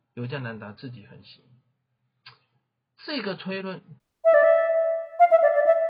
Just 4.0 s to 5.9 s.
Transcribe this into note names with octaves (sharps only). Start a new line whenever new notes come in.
E5
D5
E5
F5
E5
D5
D5
E5